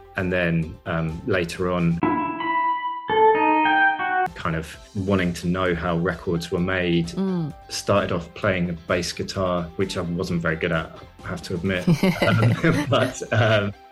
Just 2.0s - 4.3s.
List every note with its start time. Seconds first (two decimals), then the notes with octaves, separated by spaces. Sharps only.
2.03 E4
2.40 B5
3.10 A4
3.35 D#4
3.65 G5
3.99 F#4